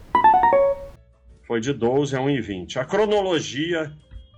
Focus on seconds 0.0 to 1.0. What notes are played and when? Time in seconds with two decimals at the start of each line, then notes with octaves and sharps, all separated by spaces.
0.15 B5
0.24 A5
0.34 F#5
0.43 A#5
0.53 C#5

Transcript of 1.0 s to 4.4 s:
Foi de 12 a 1,20. A cronologia